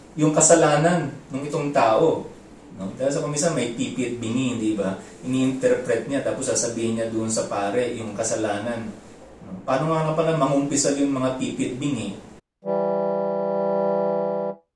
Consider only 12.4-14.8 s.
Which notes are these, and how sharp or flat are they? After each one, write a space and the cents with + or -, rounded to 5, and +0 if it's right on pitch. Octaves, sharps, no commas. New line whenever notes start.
E3 +15 G3 +0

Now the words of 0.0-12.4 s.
yung kasalanan ng itong tao. No? Dahil sa kumisa may pipi at bingi, di ba? Ini-interpret niya tapos sasabihin niya doon sa pare yung kasalanan. No? Paano nga pala mangumpisal yung mga pipi at bingi?